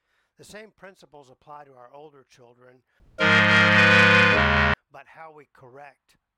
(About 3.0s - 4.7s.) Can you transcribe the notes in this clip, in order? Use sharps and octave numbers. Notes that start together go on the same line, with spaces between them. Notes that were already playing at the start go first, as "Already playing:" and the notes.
G#2 F3 G#3 A#4
A#4
B4
D#2 C#3 G#3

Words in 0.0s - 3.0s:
The same principles apply to our older children,